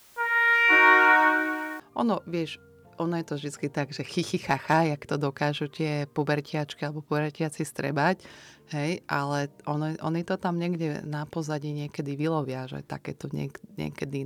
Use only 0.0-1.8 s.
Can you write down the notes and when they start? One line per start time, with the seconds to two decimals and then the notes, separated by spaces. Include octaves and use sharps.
0.19 A#4
0.70 D#4 F#4